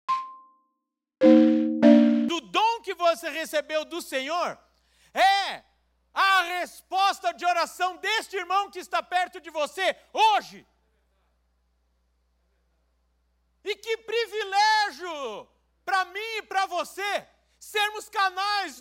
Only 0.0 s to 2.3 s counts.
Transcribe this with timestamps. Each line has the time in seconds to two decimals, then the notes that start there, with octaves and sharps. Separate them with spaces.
0.09 C6
1.21 A#3 D#4 C5
1.82 A#3 D4 D5 E5